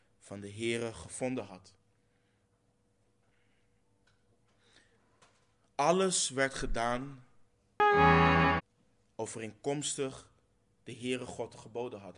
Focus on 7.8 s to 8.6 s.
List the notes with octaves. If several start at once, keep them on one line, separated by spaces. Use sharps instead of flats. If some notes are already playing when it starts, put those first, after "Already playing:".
Already playing: G#4
E2 E3 G3 C#4